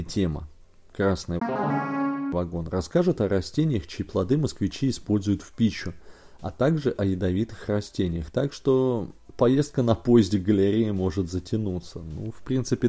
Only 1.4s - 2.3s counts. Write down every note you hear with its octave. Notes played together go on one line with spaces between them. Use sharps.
A#3
C3
G#3
D3
C#4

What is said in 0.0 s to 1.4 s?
тема, красный